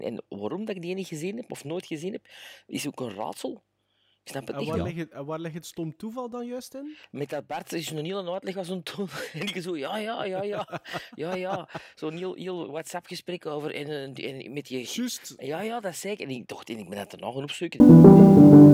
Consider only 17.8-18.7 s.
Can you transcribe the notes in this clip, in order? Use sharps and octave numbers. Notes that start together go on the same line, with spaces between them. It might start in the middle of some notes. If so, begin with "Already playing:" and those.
Already playing: B3 D4
E3
G3
G3
D3
D3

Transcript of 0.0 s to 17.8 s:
En waarom dat ik die niet gezien heb, of nooit gezien heb, is ook een raadsel. Ik snap het En niet. waar, Ja. ligt het, en waar ligt het stom toeval dan juist in? Met dat Bart is een hele uitleg was zo'n toon. En ik zo, ja, ja, ja, ja, ja, ja. Zo'n heel, heel WhatsApp-gesprek over en, en, en met je... Juist. Ja, ja, dat zei ik. En ik dacht, en ik ben dat er nog gaan opzoeken.